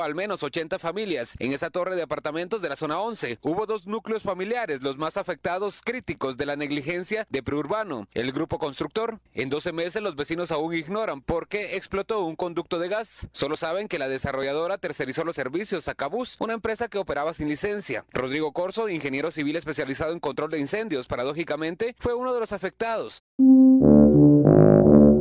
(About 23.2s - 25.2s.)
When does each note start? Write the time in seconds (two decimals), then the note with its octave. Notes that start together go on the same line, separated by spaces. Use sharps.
23.39 C4
23.81 D2
24.14 D3
24.44 G#1
24.84 D2